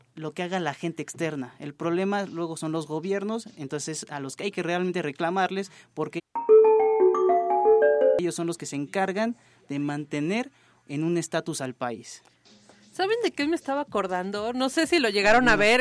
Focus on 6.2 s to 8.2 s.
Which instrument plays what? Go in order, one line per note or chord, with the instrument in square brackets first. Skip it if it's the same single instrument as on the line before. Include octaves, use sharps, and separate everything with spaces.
[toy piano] A#5
A4
A5
G5
F#4
D6
F5
G#5
A4
D5
C5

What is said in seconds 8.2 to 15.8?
ellos son los que se encargan de mantener en un estatus al país. ¿Saben de qué me estaba acordando? No sé si lo llegaron a ver.